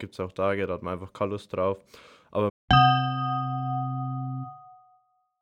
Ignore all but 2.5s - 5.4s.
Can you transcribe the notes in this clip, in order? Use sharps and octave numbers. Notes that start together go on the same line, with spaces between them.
C3 F#5 D#6